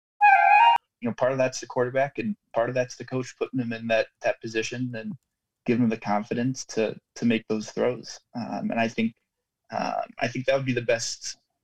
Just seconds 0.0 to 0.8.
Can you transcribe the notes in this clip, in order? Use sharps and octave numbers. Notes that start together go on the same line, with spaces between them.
G#5
G5
F5
G5
G#5
A#5